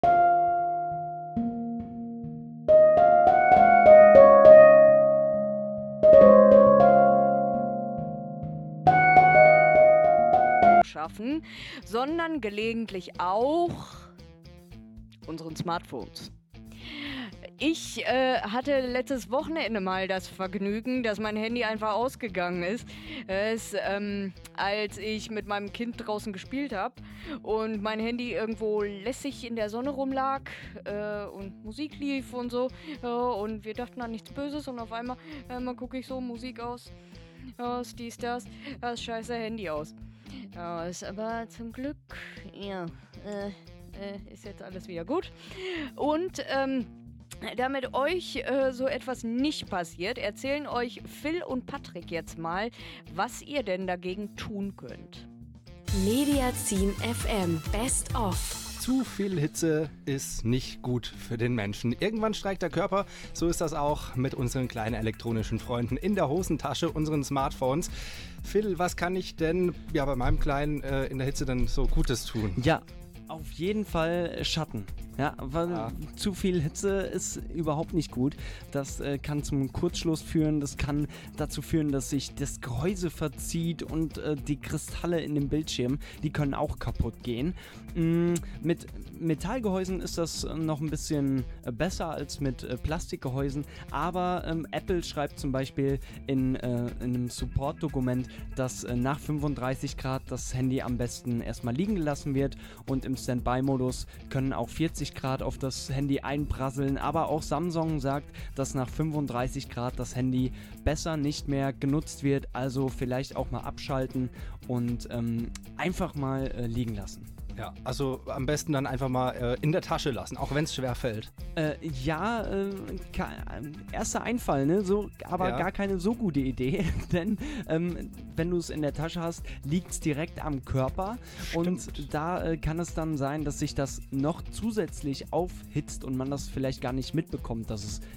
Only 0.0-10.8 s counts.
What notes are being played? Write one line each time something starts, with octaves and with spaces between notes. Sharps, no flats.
D#3 F5
D#3
D#3
A#3
A#3
D#3
A#3 D#5
F5
A#3
F#5
F#5
G#3 F5
D#5
G#3
C#5
C#3 D#5
C#3
G#3
C#3
D#5
C#5
G#3 C5
C#5
C#3
F5
A#3
A#3
D#3
D#3
D#3 F#5
F#5
D#3 D#5
F5
D#3 D#5
F5
A#3
F#5
G#3 F5